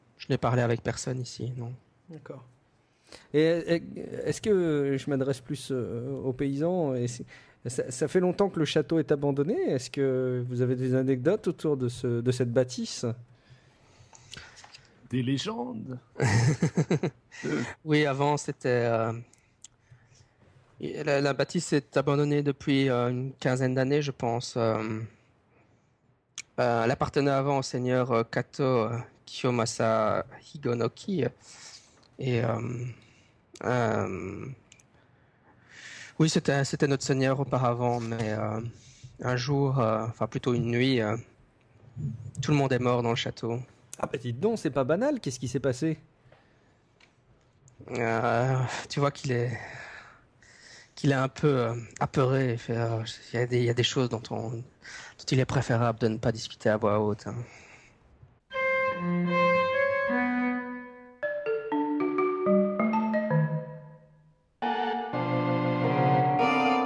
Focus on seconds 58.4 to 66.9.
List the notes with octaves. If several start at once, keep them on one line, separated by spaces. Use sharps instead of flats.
C5
F3
C5
C#5
B3
D5
A4
D4
F#4
F#4
G3
A3
A5
D#5
D#3
A#3 G4 A4 F5 F#5 G#5
B2 F3 D4 C5
C#3 F#3 A#4
B3 C4 A4 A#4 D5 F5 D#6